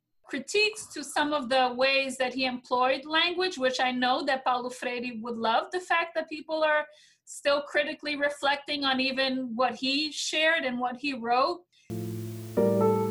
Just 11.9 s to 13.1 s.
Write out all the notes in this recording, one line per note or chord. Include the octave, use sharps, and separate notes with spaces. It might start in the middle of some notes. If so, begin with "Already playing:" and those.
Already playing: A2 F3
A2 G3 A#4 D5
A4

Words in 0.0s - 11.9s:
critiques to some of the ways that he employed language, which I know that Paulo Freire would love the fact that people are still critically reflecting on even what he shared and what he wrote.